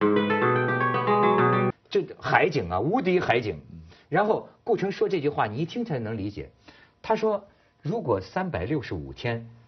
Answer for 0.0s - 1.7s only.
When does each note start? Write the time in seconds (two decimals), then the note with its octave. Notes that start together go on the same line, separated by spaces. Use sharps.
0.01 G#2
0.16 B4
0.30 A4
0.42 B2
0.56 G5
0.68 G4
0.80 C#5
0.94 B3
1.07 G#3
1.23 F#3
1.38 B2
1.53 G3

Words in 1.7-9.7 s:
这海景啊，无敌海景。然后顾城说这句话，你一听才能理解。他说。如果三百六十五天，